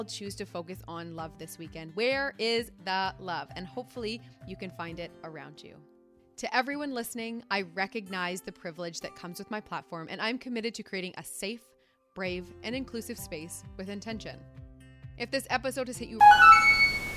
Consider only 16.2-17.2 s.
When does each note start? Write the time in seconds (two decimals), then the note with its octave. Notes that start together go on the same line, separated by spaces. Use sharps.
16.21 G#5
16.31 F#6
16.42 E6
16.52 C#7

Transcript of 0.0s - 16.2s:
choose to focus on love this weekend. Where is the love? And hopefully you can find it around you. To everyone listening, I recognize the privilege that comes with my platform, and I'm committed to creating a safe, brave, and inclusive space with intention. If this episode has hit you